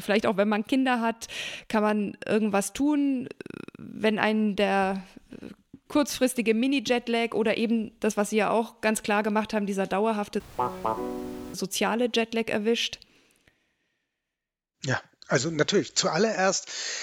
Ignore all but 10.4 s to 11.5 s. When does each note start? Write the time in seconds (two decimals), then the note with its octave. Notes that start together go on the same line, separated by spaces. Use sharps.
10.59 B2 F#3
10.85 A2
10.97 B3 D4 F#4 B4